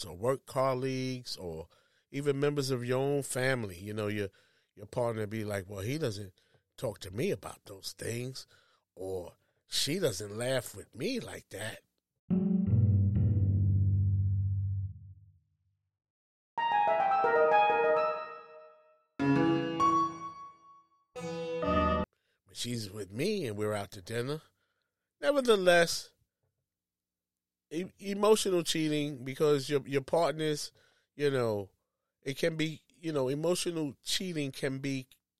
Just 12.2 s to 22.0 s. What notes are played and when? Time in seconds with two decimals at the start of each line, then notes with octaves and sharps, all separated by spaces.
12.30 F#3 G#3
12.66 G2 A#2
13.15 E2 G2 A#2 D3
16.58 A#5
16.72 G#5
16.87 E5
17.00 G5
17.11 E6
17.24 A#4
17.35 D#5
17.51 G#5
17.70 A#4
17.84 D#5
17.97 E6
19.19 C#3
19.36 E3
19.80 C#6
21.16 E3 B3
21.62 D#2 F#3 G3 D4 D#5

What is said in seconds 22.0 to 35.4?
when she's with me and we're out to dinner. Nevertheless, e- emotional cheating because your your partners, you know, it can be, you know, emotional cheating can be